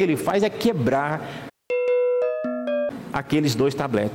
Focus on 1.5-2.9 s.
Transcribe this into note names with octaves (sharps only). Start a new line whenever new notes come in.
B4
B4
D#5
B3
D5